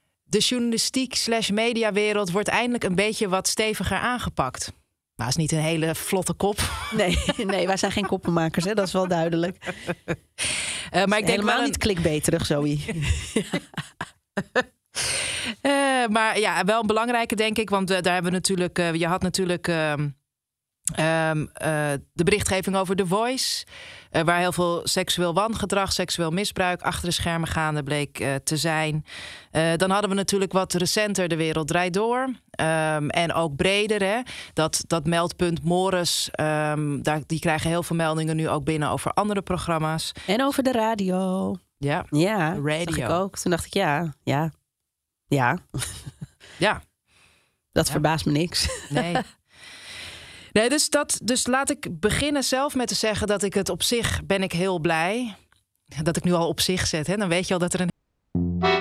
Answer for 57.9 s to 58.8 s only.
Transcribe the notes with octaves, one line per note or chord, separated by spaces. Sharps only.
F2
G3 F#4 E5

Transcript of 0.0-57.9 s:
De journalistiek slash mediawereld wordt eindelijk een beetje wat steviger aangepakt. Maar is niet een hele vlotte kop. Nee, nee wij zijn geen koppenmakers, hè? dat is wel duidelijk. Uh, maar ik denk helemaal een... niet klikbeterig, Zoe. uh, maar ja, wel een belangrijke, denk ik. Want uh, daar hebben we natuurlijk. je had natuurlijk. Um, uh, de berichtgeving over The Voice, uh, waar heel veel seksueel wangedrag, seksueel misbruik achter de schermen gaande bleek uh, te zijn. dan hadden we natuurlijk wat recenter De Wereld Draait Door. Um, en ook breder, hè? Dat, dat meldpunt Morris, um, daar, die krijgen heel veel meldingen nu ook binnen over andere programma's. En over de radio. Ja, ja radio. ik ook. Toen dacht ik, ja, ja, ja. Ja. Dat ja. verbaast me niks. Nee. Nee, dus, dat, dus laat ik beginnen zelf met te zeggen dat ik het op zich ben ik heel blij. dat ik nu al op zich zet, hè, dan weet je al dat er een